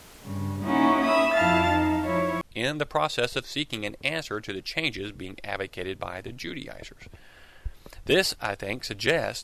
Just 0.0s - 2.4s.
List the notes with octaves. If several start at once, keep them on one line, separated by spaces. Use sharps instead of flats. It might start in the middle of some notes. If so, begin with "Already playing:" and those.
G2 C#3
A#3 C#4 D#4 E4 F#4
E5 B5 D#6
F2 F3 E4 F5 A5 A6
D#4
F3 E4 C#5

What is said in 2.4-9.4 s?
in the process of seeking an answer to the changes being advocated by the Judaizers. This, I think, suggests